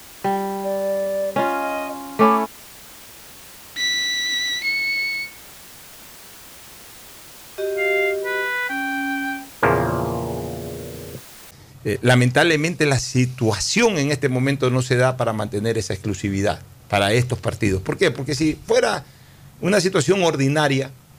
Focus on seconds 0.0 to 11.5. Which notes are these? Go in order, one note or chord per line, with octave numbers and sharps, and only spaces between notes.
G3
D5
C#4 F4 D#5
A3 C#4 E4 D6
B6
C#7
F#4 G4 D#5
F5
B4
C#4 G5
E2 A#2 C#3 F3 A#3